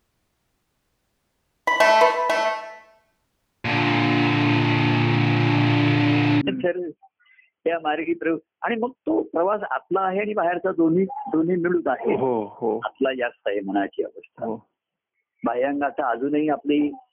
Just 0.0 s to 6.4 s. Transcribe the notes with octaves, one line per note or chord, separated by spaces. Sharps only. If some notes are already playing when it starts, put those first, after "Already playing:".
B5
A3
B4
A3
A#2 D3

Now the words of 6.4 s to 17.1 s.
तर त्या मार्गी प्रयोग आणि मग तो प्रवास आतला आहे आणि बाहेरचा दोन्ही दोन्ही मिळून आहे. हो हो. आतला जास्त आहे मनाची अवस्था. हो बाह्यांगाचा अजूनही आपली